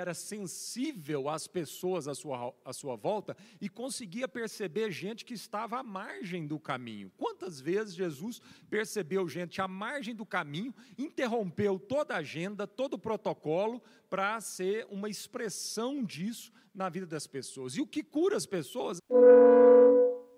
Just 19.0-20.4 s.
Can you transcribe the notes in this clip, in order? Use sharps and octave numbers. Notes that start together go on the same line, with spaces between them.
A#3 C#4 B4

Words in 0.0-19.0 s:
era sensível às pessoas à sua, à sua volta e conseguia perceber gente que estava à margem do caminho. Quantas vezes Jesus percebeu gente à margem do caminho, interrompeu toda a agenda, todo o protocolo, para ser uma expressão disso na vida das pessoas. E o que cura as pessoas,